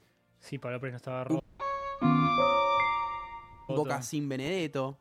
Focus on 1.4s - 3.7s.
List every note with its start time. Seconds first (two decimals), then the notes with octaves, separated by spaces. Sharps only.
1.60 C#5
2.02 D#3 B3 C#4 F4 D6
2.38 C5 C#5 A#5 D#6
2.80 C7